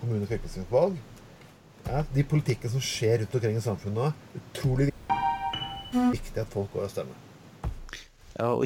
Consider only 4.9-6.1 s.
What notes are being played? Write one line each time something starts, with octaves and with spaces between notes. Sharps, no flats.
G5 A#5
F#7
B3